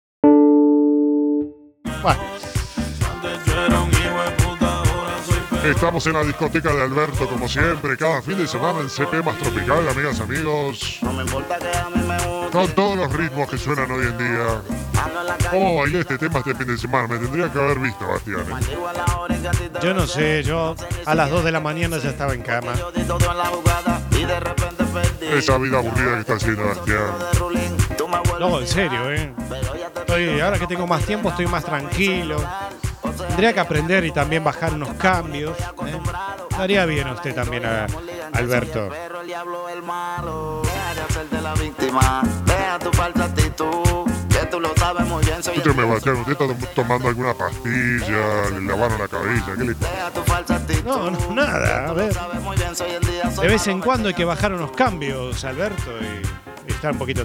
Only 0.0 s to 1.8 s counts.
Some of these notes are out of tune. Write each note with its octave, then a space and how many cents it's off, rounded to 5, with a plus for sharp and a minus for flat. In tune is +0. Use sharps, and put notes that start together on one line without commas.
D4 +0 A4 +0